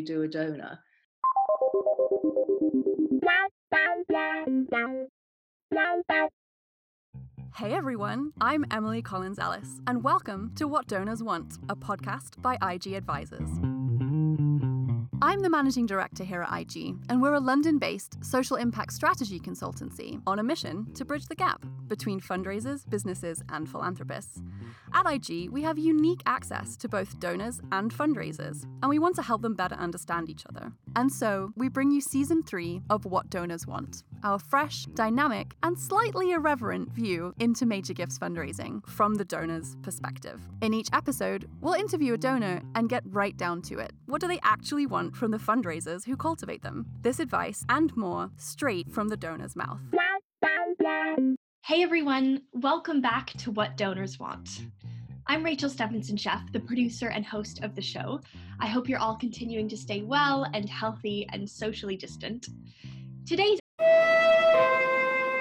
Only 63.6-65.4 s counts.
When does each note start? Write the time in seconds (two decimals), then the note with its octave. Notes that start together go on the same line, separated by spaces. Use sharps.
63.82 E5
64.57 C5